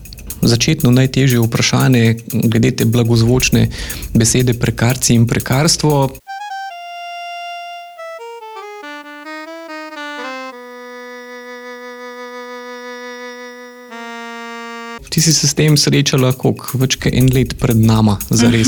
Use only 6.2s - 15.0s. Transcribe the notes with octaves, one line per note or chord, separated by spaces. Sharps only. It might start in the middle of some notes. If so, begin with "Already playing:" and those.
G5
G#5
G5
F5
E5
A#4
A4
G4
G#4
D4
D4
D#4
E4
D#4
D#4
D4
B3
C4
B3
A#3